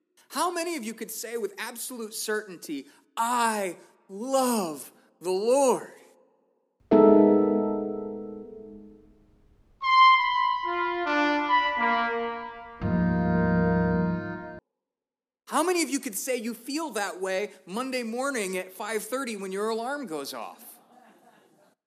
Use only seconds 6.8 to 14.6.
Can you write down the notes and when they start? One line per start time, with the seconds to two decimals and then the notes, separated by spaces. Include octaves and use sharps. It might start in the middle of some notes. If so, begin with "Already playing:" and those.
6.91 G#3 B3 D#4 A4 A#4 E5
9.83 C6
10.17 B5
10.65 F4
11.06 D4
11.48 B5
11.78 A#3
12.81 D2 G#2 F3 G3 A#3 D#4 F4